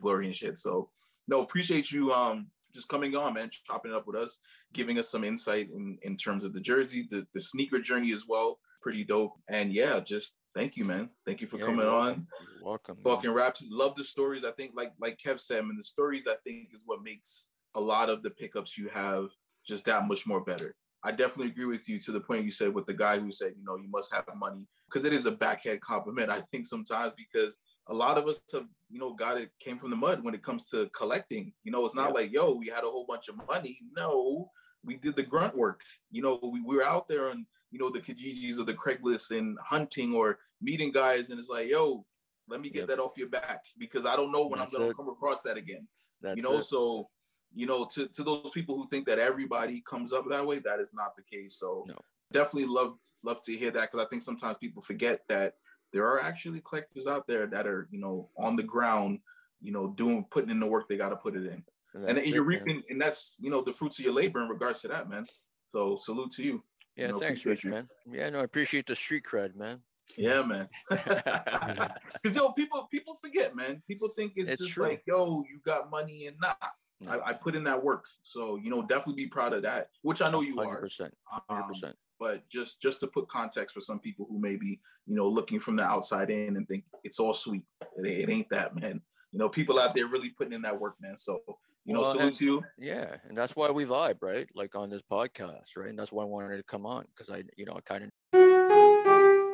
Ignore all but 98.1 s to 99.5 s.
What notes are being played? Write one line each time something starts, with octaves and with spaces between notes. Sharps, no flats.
F#4
G#4
G4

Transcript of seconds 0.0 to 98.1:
glory and shit. So no, appreciate you um just coming on, man, chopping it up with us, giving us some insight in in terms of the jersey, the the sneaker journey as well. Pretty dope. And yeah, just thank you, man. Thank you for Yeah, coming on welcome. You're welcome. talking raps. Love the stories. I think, like like Kev said, and the stories I think is what makes a lot of the pickups you have just that much more better. I definitely agree with you to the point you said with the guy who said, you know, you must have money because it is a backhead compliment. I think sometimes because a lot of us have, you know, got it came from the mud when it comes to collecting. You know, it's not Yeah. like, yo, we had a whole bunch of money. No, we did the grunt work. You know, we, we were out there on, you know, the Kijijis or the Craigslist and hunting or meeting guys, and it's like, yo, let me get Yep. that off your back because I don't know when That's I'm gonna come across that again. That's you know, it. so you know, to, to those people who think that everybody comes up that way, that is not the case. So No. definitely love love to hear that because I think sometimes people forget that there are actually collectors out there that are, you know, on the ground, you know, doing putting in the work they gotta put it in. And, and you're it, man. reaping, and that's you know the fruits of your labor in regards to that, man. So salute to you. Yeah, you know, thanks, Rich, you. man. Yeah, no, I appreciate the street cred, man. Yeah, man. Because yo, people people forget, man. People think it's, It's just true. like, yo, you got money and nah. No. I, I put in that work, so you know, definitely be proud of that, which I know you Hundred are. percent, Um, but just just to put context for some people who may be, you know, looking from the outside in and think it's all sweet. It, it ain't that, man. You know, people out there really putting in that work, man. So you know, salute and- to you. Yeah, and that's why we vibe, right? Like on this podcast, right? And that's why I wanted to come on because I, you know, I kind of